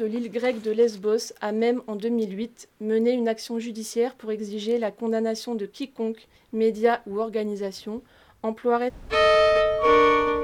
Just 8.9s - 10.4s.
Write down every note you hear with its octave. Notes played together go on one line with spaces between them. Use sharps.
A4 D#5
D4 A#4 C#6